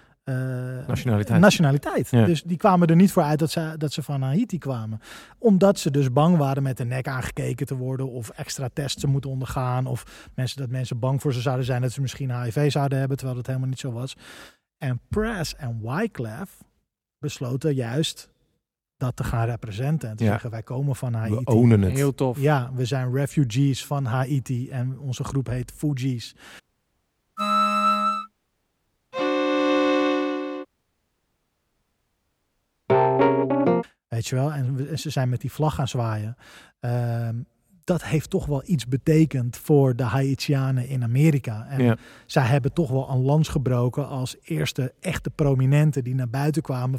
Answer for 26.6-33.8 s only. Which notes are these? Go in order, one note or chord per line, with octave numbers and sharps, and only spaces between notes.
G#3 D#6 E6
D4 F#4 C5
C3 A#4 G5 A5
C#4 G#4 A#4
C#4 D4
F3 A#3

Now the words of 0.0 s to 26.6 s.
eh, Nationaliteit. nationaliteit. Ja. Dus die kwamen er niet voor uit dat ze, dat ze van Haiti kwamen. Omdat ze dus bang waren met de nek aangekeken te worden of extra tests te moeten ondergaan. Of mensen, dat mensen bang voor ze zouden zijn dat ze misschien HIV zouden hebben, terwijl dat helemaal niet zo was. En Press en Wyclef besloten juist dat te gaan representen. En te Ja. zeggen, wij komen van We Haiti. ownen het. Heel tof. Ja, we zijn refugees van Haiti en onze groep heet Fugees.